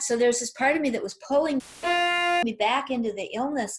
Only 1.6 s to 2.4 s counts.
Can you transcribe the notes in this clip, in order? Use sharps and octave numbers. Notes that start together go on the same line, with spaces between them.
F4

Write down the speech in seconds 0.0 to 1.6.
so there's this part of me that was pulling